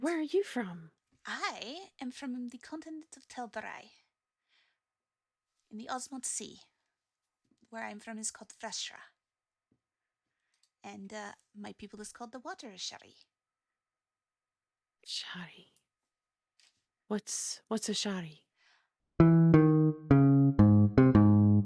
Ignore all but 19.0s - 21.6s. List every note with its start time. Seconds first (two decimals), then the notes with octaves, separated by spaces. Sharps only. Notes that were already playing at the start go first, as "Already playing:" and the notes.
19.20 E3
19.54 D#3
20.11 C#3
20.59 G#2
20.98 C3
21.15 G#2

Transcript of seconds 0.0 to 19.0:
Where are you from? I am from the continent of Telbarai, in the Osmond Sea. Where I'm from is called Vrashra. And uh, my people is called the Water Shari. Shari. What's what's a shari?